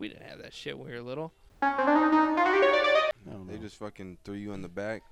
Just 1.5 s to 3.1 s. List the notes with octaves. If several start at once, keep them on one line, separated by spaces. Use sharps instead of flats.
C#4
C4
D4
D#4
D#4
F4
F#4
G4
C#5
D5
D5
D#5